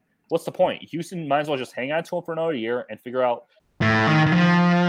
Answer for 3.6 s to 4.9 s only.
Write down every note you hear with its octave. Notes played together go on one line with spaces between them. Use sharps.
A2
D#3
D#3
F3